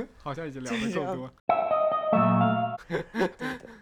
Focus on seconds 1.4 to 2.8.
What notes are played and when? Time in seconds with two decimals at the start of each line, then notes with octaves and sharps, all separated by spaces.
1.49 E5
1.71 D#5
1.92 D#5
2.13 A#2 F#3 A3 E5
2.41 F5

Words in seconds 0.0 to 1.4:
好像已经聊的够多。